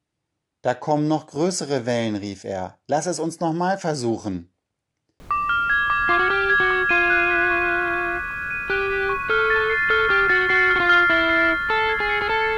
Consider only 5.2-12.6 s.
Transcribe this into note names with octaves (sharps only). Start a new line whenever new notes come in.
D6
F6
G#6
D6
F4 D6
F#4
G4 F6
G#6
F#4
D6
F4 D#7
F#6
B6
C#6
D#7
F#6
B6
C#6
D#7
G4 F#6
B6
C#6
A4 F6
A6
C7
A4 F6
G4 F6
F#4 A6
F#4 C7
F6
F#4
F4
F6
E4 A6
C7
F6
A4 E6
G#6
G#4
C#7
G#4
A4 E6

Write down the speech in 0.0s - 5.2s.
Da kommen noch größere Wellen, rief er. Lass es uns nochmal versuchen.